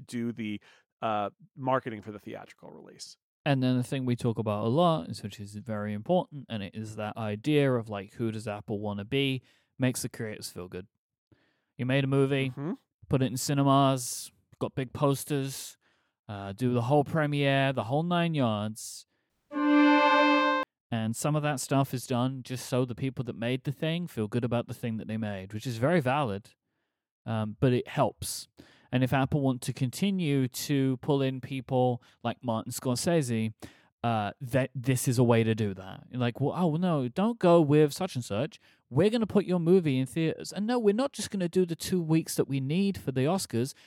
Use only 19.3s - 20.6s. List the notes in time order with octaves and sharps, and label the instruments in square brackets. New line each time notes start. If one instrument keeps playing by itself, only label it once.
[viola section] D4 [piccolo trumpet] C5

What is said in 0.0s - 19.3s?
do the uh, marketing for the theatrical release. And then the thing we talk about a lot, is- which is very important, and it is that idea of like who does Apple want to be, makes the creators feel good. You made a movie, Mhm. put it in cinemas, got big posters, uh, do the whole premiere, the whole nine yards,